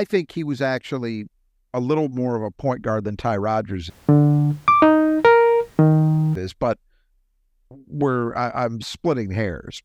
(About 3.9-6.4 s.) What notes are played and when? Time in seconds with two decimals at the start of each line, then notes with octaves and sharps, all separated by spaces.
4.09 D3
4.68 D6
4.82 D#4
5.25 A#4
5.79 D#3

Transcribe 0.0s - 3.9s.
think he was actually a little more of a point guard than Ty Rodgers